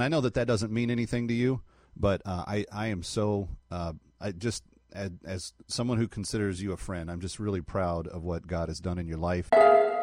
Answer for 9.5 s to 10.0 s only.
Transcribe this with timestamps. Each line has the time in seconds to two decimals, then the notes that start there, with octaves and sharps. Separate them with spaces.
9.52 E5
9.56 G#4
9.61 F5